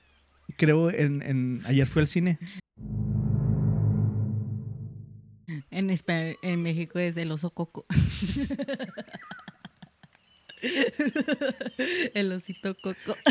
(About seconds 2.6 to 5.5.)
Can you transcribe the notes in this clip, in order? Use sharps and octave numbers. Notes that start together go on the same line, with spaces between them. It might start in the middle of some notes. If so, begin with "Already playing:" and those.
G#1 A2 C3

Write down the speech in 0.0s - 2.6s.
Creo en, en ayer fui al cine